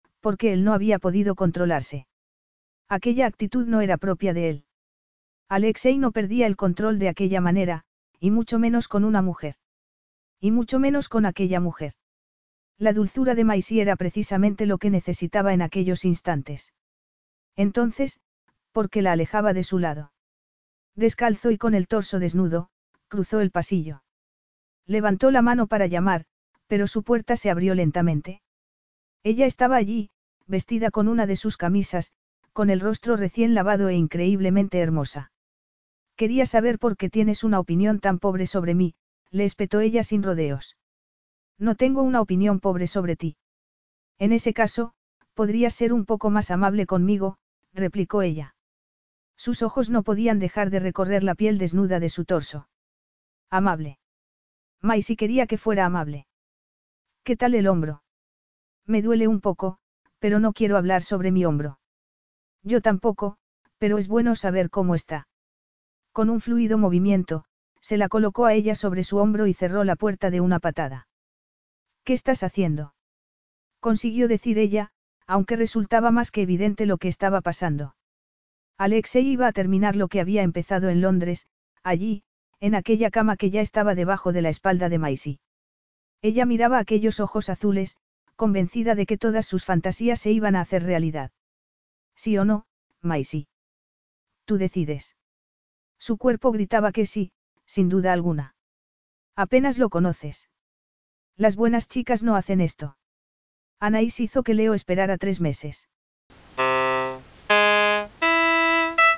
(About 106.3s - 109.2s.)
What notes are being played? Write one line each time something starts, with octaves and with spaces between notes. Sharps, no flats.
C3
G#3
E4
E5